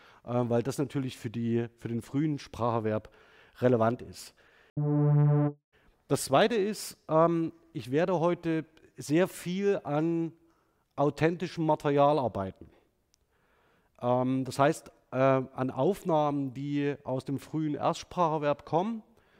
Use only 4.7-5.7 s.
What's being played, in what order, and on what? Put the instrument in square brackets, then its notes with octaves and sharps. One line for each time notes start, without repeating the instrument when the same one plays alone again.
[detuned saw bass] D3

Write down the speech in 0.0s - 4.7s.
äh, weil das natürlich für, die, für den frühen Spracherwerb relevant ist.